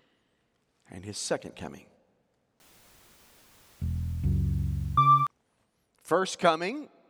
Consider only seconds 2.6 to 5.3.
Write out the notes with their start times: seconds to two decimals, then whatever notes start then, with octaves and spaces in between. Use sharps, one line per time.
3.82 E1
4.23 C#2 F#2
4.97 C#3 D6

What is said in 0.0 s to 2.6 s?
and his second coming.